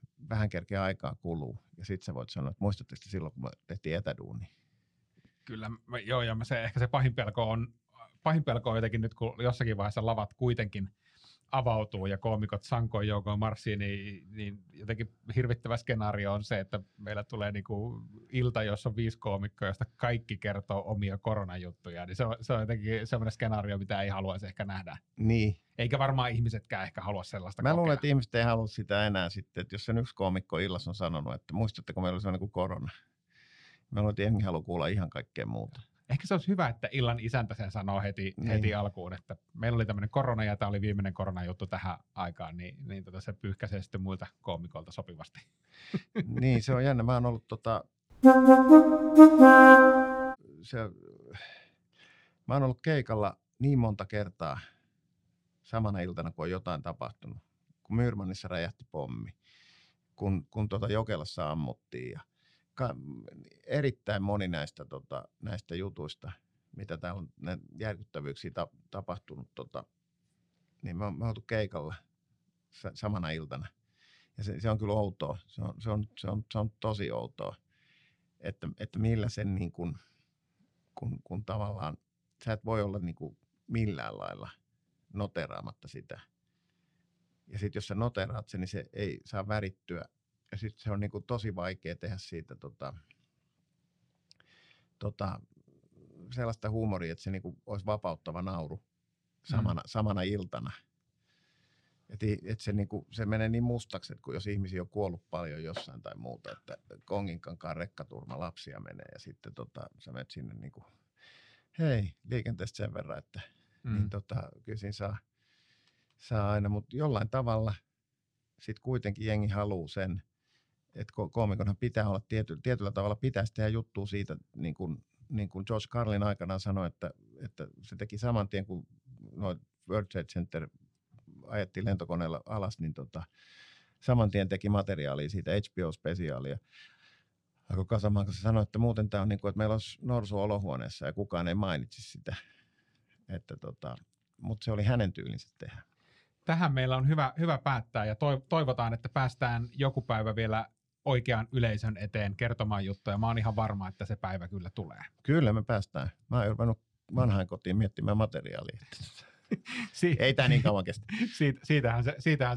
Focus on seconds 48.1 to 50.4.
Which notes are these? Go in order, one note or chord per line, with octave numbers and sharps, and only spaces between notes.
C4
C4
D#4
D#4
C4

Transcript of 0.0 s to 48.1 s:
vähän kerkeä aikaa kuluu. Ja sitten sä voit sanoa, että muistatteko silloin, kun me tehtiin etäduuni? Kyllä, joo, ja se, ehkä se pahin pelko on, pahin pelko on jotenkin nyt, kun jossakin vaiheessa lavat kuitenkin avautuu ja koomikot sankoin joukoon marssii, niin, niin jotenkin hirvittävä skenaario on se, että meillä tulee niinku ilta, jossa on viisi koomikkoa, josta kaikki kertoo omia koronajuttuja. Niin se, on, se on jotenkin semmoinen skenaario, mitä ei haluaisi ehkä nähdä. Niin. Eikä varmaan ihmisetkään ehkä halua sellaista Mä kokea. luulen, että ihmiset ei halua sitä enää sitten, että jos sen yksi koomikko illassa on sanonut, että muistatteko meillä oli sellainen kuin korona. Mä luulen, että jengi haluaa kuulla ihan kaikkea muuta. Ehkä se olisi hyvä, että illan isäntä sen sanoo heti, Niin. heti alkuun, että meillä oli tämmöinen korona ja tämä oli viimeinen koronajuttu tähän aikaan, niin, niin tota se pyyhkäisee sitten muilta koomikolta sopivasti. niin, se on jännä. Mä oon ollut, tota,